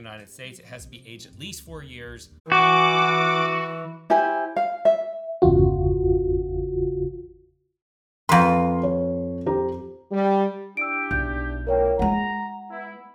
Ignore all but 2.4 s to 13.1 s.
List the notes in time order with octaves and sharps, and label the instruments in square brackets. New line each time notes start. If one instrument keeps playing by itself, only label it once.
[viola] E3 [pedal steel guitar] F#4 [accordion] D6
[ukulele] E4 G4 C5 G#5
F5
E5
[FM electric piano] G1 E2 C#3 F4 F#4
[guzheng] F2 B4 [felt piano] F5 A#5 C6
[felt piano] C#5
G4 C5 A#5
[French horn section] G3
[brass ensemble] D4 E4 G4 [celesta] E6 D7
[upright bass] B1 [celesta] G6
[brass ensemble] F#2 A2 A#3 [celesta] A#4 C#5 G5
[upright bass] G#3 F4 [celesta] F#5 [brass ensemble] A#5
[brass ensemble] B3 E4